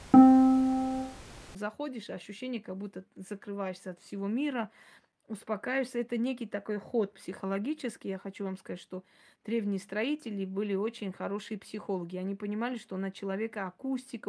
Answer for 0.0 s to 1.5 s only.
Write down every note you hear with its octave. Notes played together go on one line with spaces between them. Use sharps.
C4